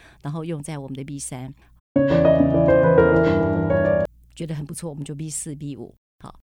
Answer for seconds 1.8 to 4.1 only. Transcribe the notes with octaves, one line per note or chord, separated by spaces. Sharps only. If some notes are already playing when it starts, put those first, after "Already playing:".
C#3 C#5
E2 D5
E3 D#5
C#3
E3 D5
E3 C5
E2 B4
E2 A#4
E3
G2
G2
E3
G2 C#5
D5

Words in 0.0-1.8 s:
然后用在我们的 B 三，